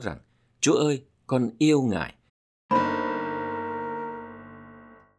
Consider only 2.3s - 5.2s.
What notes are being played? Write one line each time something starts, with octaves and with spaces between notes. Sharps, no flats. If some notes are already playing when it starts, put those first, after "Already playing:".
G1 A#3 D4 D#4 A#4 C5 B5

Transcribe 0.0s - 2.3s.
rằng, Chúa ơi, con yêu Ngài,